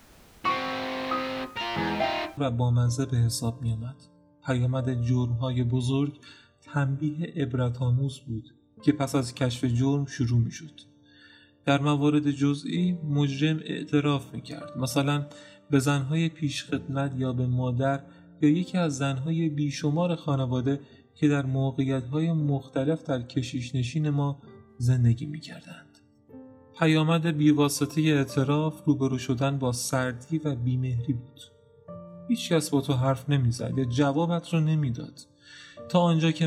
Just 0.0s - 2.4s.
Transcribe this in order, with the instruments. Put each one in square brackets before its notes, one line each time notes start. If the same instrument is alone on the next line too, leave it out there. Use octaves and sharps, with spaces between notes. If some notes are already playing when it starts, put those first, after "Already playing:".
[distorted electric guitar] C4 F#4 [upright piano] C#6
[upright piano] D#6
[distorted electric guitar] F4 A#4
[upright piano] E2 [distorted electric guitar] G#2
[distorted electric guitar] D#4 F4 [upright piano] E5 G5